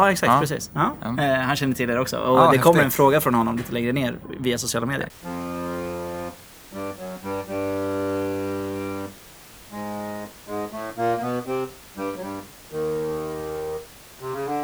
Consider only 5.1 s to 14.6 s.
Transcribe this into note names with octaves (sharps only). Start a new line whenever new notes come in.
F2 F3
G2 G3
F#2 F#3
G2 G3
G2 G3
G#2 G#3
G#2 G#3
A2 A3
A#2 A#3
A#3
B2 B3
C3 C4
G2 G3
F#3
G2 G3
D#2 D#3
C3
C#3
D3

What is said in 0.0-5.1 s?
Ja, exakt. Precis. Ja. Ja. Eh, han känner till det också. Och Ja, det kommer en fråga från honom lite längre ner via sociala medier.